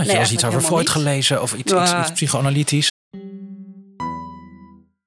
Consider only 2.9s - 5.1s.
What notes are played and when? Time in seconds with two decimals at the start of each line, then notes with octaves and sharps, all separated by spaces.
3.13 F#3 G3
4.00 E2 F#3 B5